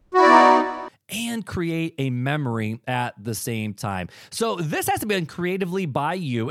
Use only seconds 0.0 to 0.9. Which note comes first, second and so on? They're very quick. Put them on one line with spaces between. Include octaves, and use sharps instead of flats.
F#4 E4 D5 B3 D#4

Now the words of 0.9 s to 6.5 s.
and create a memory at the same time. So this has to be done creatively by you.